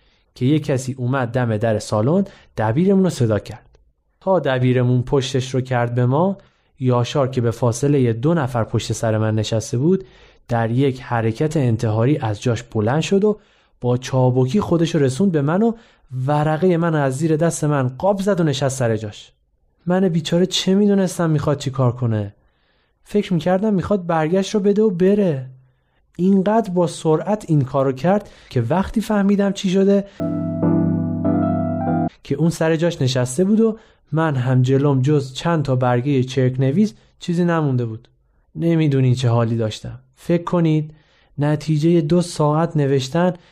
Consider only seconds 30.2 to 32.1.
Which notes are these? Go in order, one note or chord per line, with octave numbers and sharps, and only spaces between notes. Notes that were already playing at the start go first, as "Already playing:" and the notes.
Already playing: G2 E3 B3 D4 E5
G2 E3 B3 D4
G2 E3 B3 D4 E5
F5
E5
G5
E3 B3 D4 F5